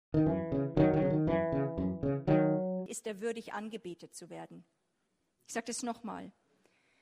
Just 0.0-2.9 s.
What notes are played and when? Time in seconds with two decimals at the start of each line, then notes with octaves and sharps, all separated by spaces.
0.14 D#3
0.26 F#2 E3
0.52 C#3
0.76 F#2 D#3 F#3
0.94 D#3 F#3
1.02 C#3
1.10 D#3
1.27 F#2 E3
1.52 C#3
1.78 F#2
2.03 C#3
2.27 D#3 F#3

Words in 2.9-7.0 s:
ist er würdig angebetet zu werden. Ich sage das nochmal.